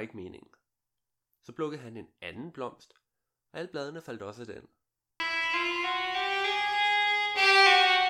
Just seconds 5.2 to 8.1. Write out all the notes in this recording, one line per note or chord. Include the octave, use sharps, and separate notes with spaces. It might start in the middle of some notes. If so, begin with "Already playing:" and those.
Already playing: E4
F4
F#4
G4
G#4
G4
F#4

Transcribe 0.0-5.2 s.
ikke meningen. Så plukkede han en anden blomst, og alle bladene faldt også af den.